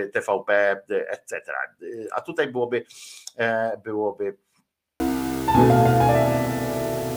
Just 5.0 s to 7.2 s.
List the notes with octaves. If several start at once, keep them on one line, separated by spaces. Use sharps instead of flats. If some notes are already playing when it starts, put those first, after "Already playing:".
Already playing: C2
A5
C2 B2 A3 G#5
F5
F5
G#5
D5
E5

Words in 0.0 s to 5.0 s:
TVP, etc. A tutaj byłoby byłoby